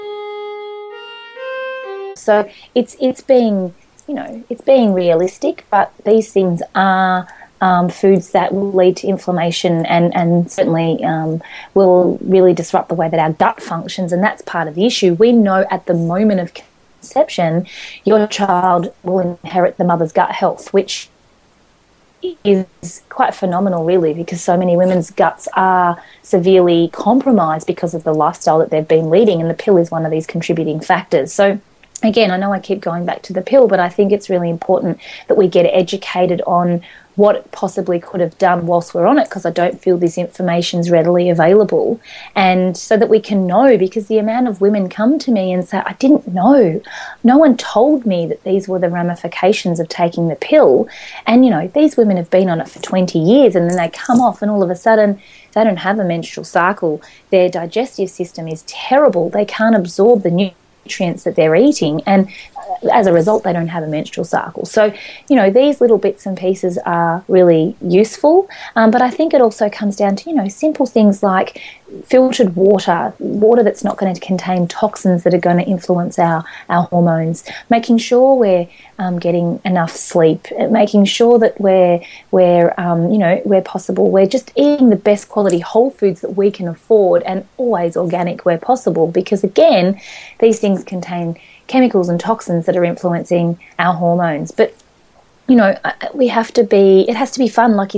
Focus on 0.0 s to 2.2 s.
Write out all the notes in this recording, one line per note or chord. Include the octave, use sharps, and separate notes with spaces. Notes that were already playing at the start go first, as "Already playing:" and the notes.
Already playing: G#4
A#4
C5
G4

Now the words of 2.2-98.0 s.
So it's it's being, you know, it's being realistic, but these things are um, foods that will lead to inflammation and, and certainly um, will really disrupt the way that our gut functions. And that's part of the issue. We know at the moment of conception, your child will inherit the mother's gut health, which is quite phenomenal, really, because so many women's guts are severely compromised because of the lifestyle that they've been leading, and the pill is one of these contributing factors. So, again, I know I keep going back to the pill, but I think it's really important that we get educated on what it possibly could have done whilst we're on it because I don't feel this information is readily available. And so that we can know because the amount of women come to me and say, I didn't know. No one told me that these were the ramifications of taking the pill. And, you know, these women have been on it for 20 years and then they come off and all of a sudden they don't have a menstrual cycle. Their digestive system is terrible. They can't absorb the nutrients that they're eating. And as a result, they don't have a menstrual cycle. So, you know, these little bits and pieces are really useful. Um, but I think it also comes down to, you know, simple things like filtered water, water that's not going to contain toxins that are going to influence our, our hormones, making sure we're um, getting enough sleep, making sure that we're, we're um, you know, where possible, we're just eating the best quality whole foods that we can afford and always organic where possible. Because again, these things contain chemicals and toxins that are influencing our hormones. But you know, uh, uh, we have to be, it has to be fun, like you